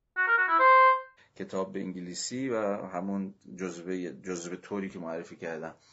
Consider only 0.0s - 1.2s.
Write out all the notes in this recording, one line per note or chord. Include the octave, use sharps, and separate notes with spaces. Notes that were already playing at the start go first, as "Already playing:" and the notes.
F#4
A#4
F#4
E4
C5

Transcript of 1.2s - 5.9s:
کتاب به انگلیسی و همون جزوه جزوه توری که معرفی کردم.